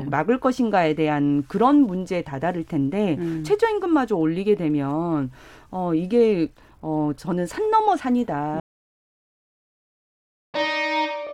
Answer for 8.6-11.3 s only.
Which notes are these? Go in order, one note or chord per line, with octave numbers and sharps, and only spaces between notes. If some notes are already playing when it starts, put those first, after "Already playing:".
D#4 D5